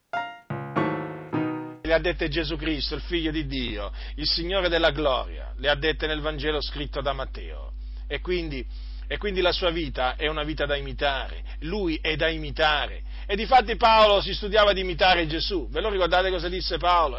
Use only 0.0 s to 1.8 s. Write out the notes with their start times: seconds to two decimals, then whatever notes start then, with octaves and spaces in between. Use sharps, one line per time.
0.13 F5 A#5
0.50 C#2
0.76 D#2 G#2 E3 F#3 A3 C#6
1.33 B2 D#3 D#4